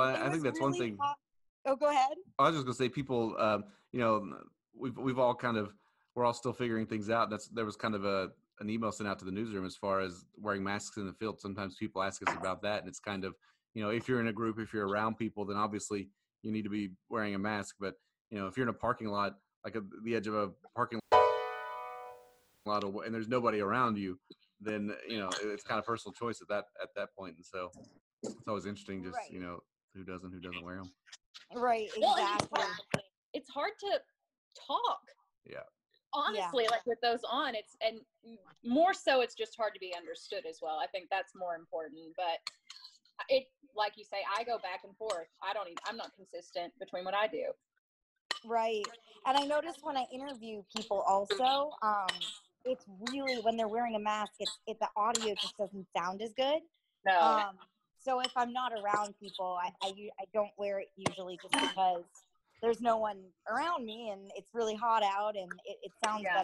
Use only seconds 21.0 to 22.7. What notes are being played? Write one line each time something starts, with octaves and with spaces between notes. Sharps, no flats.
A4 B4 D5 D#5 F#5 B5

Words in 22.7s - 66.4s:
lot, and there's nobody around you, then you know it's kind of personal choice at that at that point. And so it's always interesting, just Right. you know who doesn't who doesn't wear them. Right. Well, it's Exactly. hard- it's hard to talk. Yeah. Honestly, like with those on, it's and more so, it's just hard to be understood as well. I think that's more important. But it, like you say, I go back and forth. I don't. Even, I'm not consistent between what I do. Right. And I notice when I interview people also, um, it's really when they're wearing a mask, it's it the audio just doesn't sound as good. No. Um, so if I'm not around people, I I don't wear it usually just because there's no one around me and it's really hot out and it, it sounds Yeah.